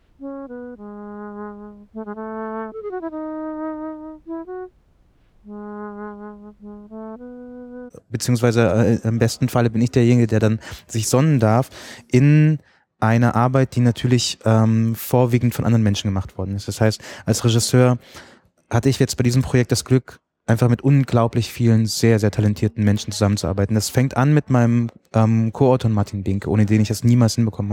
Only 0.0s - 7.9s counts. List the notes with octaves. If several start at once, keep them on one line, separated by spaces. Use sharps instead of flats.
C#4
B3
G#3
A3
G#3
A3
A4
G#4
F#4
E4
D#4
E4
F#4
G#3
G#3
A3
B3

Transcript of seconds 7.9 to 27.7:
beziehungsweise äh, im besten Falle bin ich derjenige, der dann sich sonnen darf in einer Arbeit, die natürlich ähm, vorwiegend von anderen Menschen gemacht worden ist. Das heißt, als Regisseur hatte ich jetzt bei diesem Projekt das Glück, einfach mit unglaublich vielen sehr, sehr talentierten Menschen zusammenzuarbeiten. Das fängt an mit meinem ähm, Co-Autor Martin Binke, ohne den ich das niemals hinbekommen